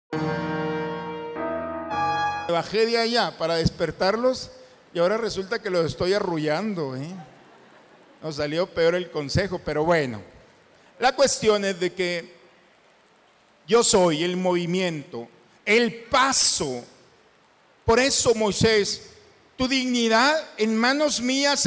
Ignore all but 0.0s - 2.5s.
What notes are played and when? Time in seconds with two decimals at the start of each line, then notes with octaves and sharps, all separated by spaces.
0.13 F1 A#2 D#3 A#3 A#4
1.36 E2 D#4 E4 E5
1.91 F#1 G#5 D6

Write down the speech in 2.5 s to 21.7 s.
bajé de allá para despertarlos y ahora resulta que los estoy arrullando. ¿eh? Nos salió peor el consejo, pero bueno. La cuestión es de que yo soy el movimiento, el paso. Por eso, Moisés, tu dignidad en manos mías